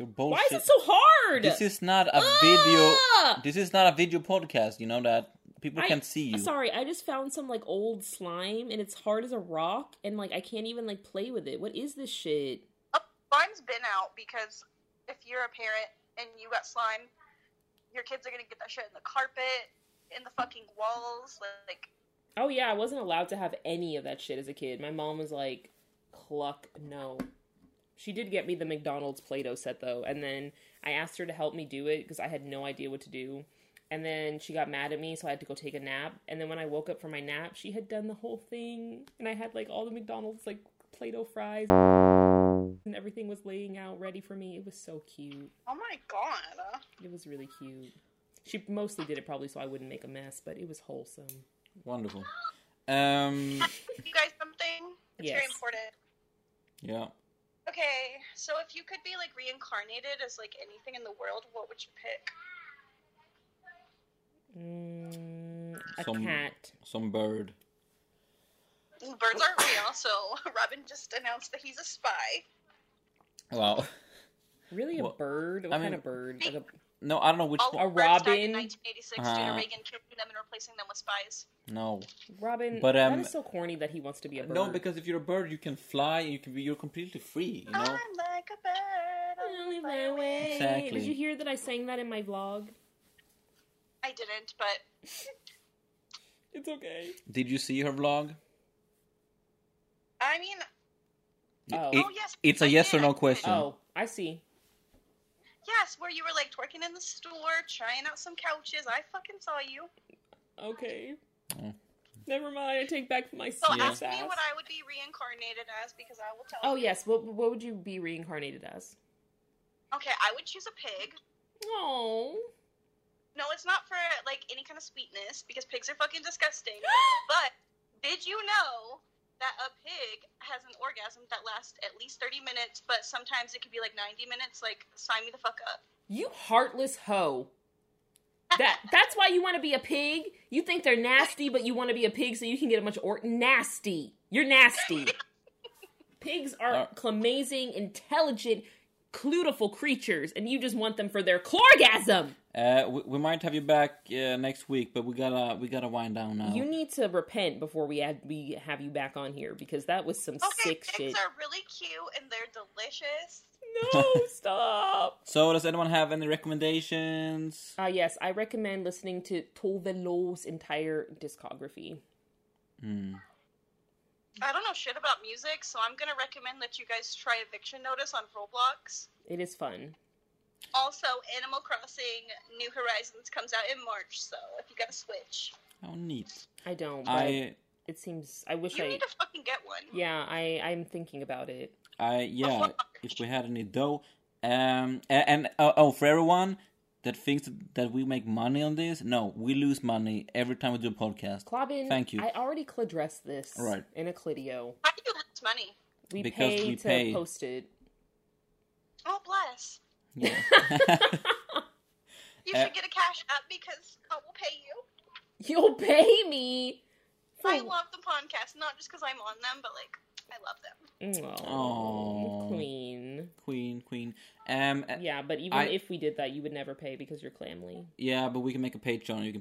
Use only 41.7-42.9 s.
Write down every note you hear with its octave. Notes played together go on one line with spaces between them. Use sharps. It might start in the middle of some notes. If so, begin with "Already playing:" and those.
Already playing: F#2